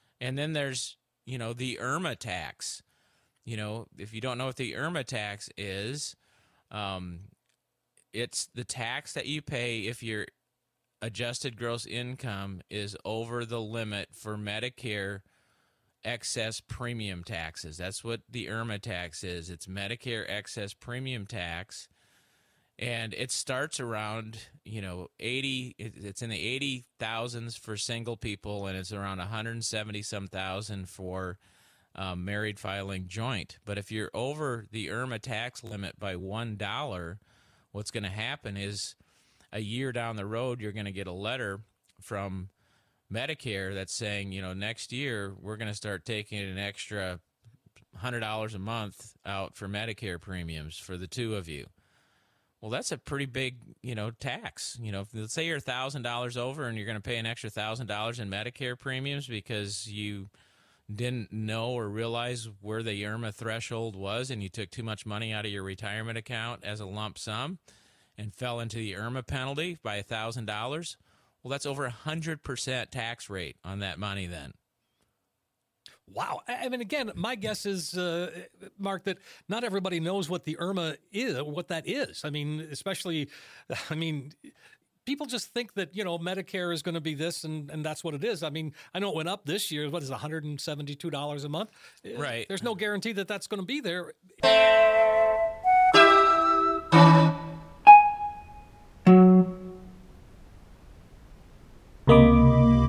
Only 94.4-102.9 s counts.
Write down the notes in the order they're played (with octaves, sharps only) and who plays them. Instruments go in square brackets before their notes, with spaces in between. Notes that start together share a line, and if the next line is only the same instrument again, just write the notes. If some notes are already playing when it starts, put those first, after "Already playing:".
[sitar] A3 C4 [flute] E5
[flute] F#5
[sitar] E4 G4 E5 [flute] E6
[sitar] D#3 C#4 [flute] B5
[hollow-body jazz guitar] G#5
F#3
[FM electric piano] C#2 C3 A#3 D#5 B5 D6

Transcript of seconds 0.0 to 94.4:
And then there's, you know, the IRMAA tax. You know, if you don't know what the IRMAA tax is, um, it's the tax that you pay if your adjusted gross income is over the limit for Medicare excess premium taxes. That's what the IRMAA tax is. It's Medicare excess premium tax and it starts around you know 80 it's in the 80 thousands for single people and it's around 170 some thousand for um, married filing joint but if you're over the IRMAA tax limit by one dollar what's going to happen is a year down the road you're going to get a letter from medicare that's saying you know next year we're going to start taking an extra $100 a month out for medicare premiums for the two of you well, that's a pretty big, you know, tax. You know, let's say you're thousand dollars over and you're going to pay an extra thousand dollars in Medicare premiums because you didn't know or realize where the IRMAA threshold was, and you took too much money out of your retirement account as a lump sum, and fell into the IRMAA penalty by a thousand dollars. Well, that's over a hundred percent tax rate on that money then. Wow. I mean, again, my guess is, uh, Marc, that not everybody knows what the IRMAA is, what that is. I mean, especially, I mean, people just think that, you know, Medicare is going to be this and, and that's what it is. I mean, I know it went up this year. What is it, $172 a month? Uh, right. There's no guarantee that that's going to be there,